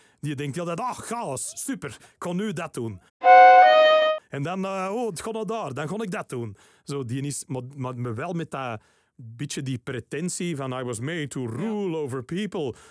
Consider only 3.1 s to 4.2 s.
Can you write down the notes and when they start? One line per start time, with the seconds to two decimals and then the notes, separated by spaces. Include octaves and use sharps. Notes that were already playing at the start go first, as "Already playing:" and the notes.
3.23 C5 F#5
3.64 D#5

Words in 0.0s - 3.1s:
Die denkt de tijd, ah, chaos, super, ik ga nu dat doen.